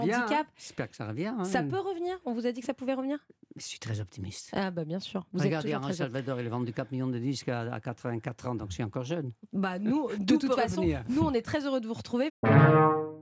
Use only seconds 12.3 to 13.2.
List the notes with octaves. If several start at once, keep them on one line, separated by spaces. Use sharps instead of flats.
A2
C#3
D#3